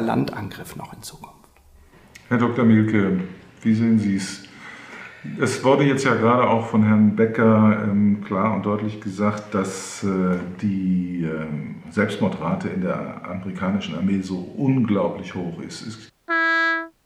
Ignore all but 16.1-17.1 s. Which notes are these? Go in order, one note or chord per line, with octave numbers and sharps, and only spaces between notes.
E4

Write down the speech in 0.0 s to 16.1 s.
Landangriff noch in Zukunft. Herr Dr. Mielke, Wie sehen Sie es? Es wurde jetzt ja gerade auch von Herrn Becker ähm, klar und deutlich gesagt, dass äh, die äh, Selbstmordrate in der amerikanischen Armee so unglaublich hoch ist.